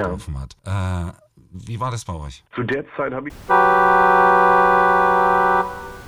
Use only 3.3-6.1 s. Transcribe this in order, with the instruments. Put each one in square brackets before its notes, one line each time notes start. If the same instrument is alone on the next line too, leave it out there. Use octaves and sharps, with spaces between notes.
[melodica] F#3 G4 B4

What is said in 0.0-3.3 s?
gelaufen hat. Äh, Wie war das bei euch? Zu der Zeit habe